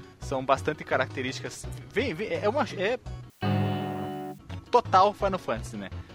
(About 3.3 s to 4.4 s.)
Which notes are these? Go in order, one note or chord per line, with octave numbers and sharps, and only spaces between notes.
G#2 D3 G3 D4 F#4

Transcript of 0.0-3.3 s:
são bastante características. Vem, vem- é uma é